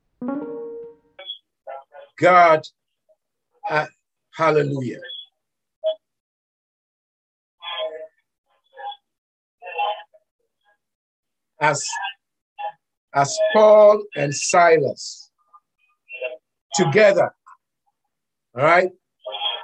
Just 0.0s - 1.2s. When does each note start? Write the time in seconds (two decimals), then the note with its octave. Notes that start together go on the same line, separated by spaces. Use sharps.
0.22 B3
0.28 C#4
0.35 D4
0.42 A#4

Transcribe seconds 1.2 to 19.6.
God, uh, hallelujah. As, as Paul and Silas together, all right, saints, as hallelujah.